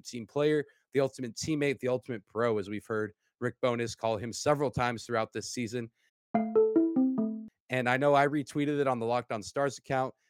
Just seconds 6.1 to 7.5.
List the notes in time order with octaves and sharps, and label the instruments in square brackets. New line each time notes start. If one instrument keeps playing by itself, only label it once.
[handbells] A3 F5
A4
E4
C4
A3